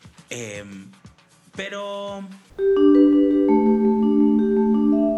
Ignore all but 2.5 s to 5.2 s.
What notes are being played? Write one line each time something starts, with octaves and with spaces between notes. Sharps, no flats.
G4
D4
B4
D4
G4
A3
G4
A3
D4
A3
G4
A3
D4
E5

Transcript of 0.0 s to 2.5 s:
Em, pero